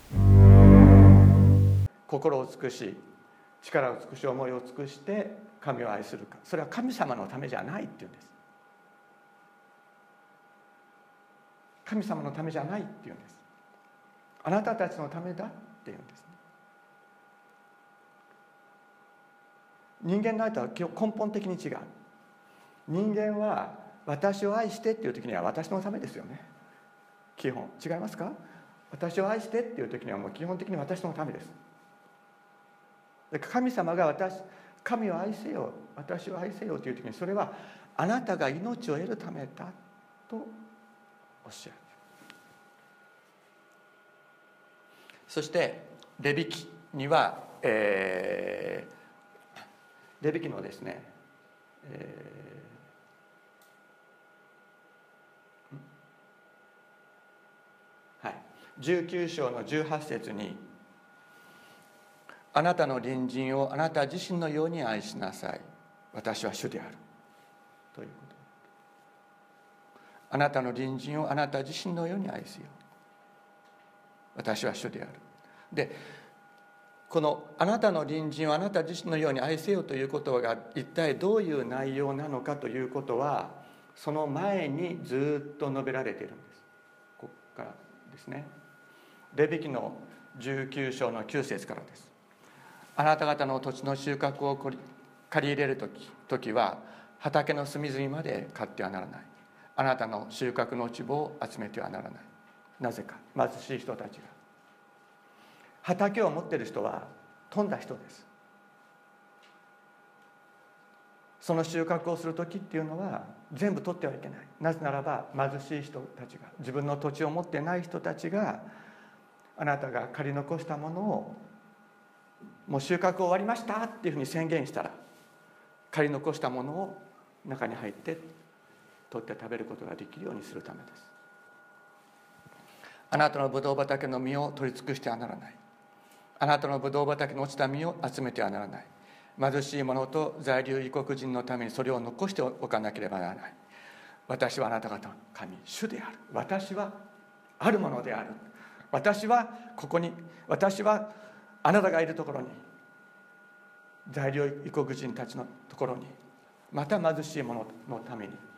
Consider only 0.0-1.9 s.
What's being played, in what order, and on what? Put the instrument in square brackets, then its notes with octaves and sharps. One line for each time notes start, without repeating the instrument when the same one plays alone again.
[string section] G1 G2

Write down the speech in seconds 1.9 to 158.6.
心を尽くし力を尽くし思いを尽くして神を愛するか。それは神様のためじゃないっていうんです。神様のためじゃないっていうんです。あなたたちのためだっていうんです。ね人間の愛とは根本的に違う。人間は私を愛してっていう時には私のためですよね。基本。違いますか？私を愛してっていう時にはもう基本的に私のためです。神様が私神を愛せよ私を愛せよという時にそれはあなたが命を得るためだとおっしゃる。そしてレビキには、えー、レビキのですね、えー、はい。19章の18節に「あなたの隣人をあなた自身のように愛しなさい。私は主である」ということ。あなたの隣人をあなた自身のように愛すよ。私は主である。でこの「あなたの隣人をあなた自身のように愛せよ」ということが一体どういう内容なのかということはその前にずっと述べられているんです。ここからですね。レビキの 19章の9節からです あなた方の土地の収穫を借り入れる時時は畑の隅々まで買ってはならない。あなたの収穫の落ち葉を集めてはならない。なぜか。貧しい人たちが。畑を持っている人は富んだ人です。その収穫をする時っていうのは全部取ってはいけない。なぜならば貧しい人たちが。自分の土地を持ってない人たちがあなたが借り残したものをもう収穫終わりましたっていうふうに宣言したら借り残したものを中に入って取って食べることができるようにするためです。あなたのブドウ畑の実を取り尽くしてはならない。あなたのブドウ畑の落ちた実を集めてはならない。貧しい者と在留異国人のためにそれを残しておかなければならない。私はあなた方の神主である。私はあるものである。私はここに私はあなたがいるところに在留異国人たちのところにまた貧しい者のために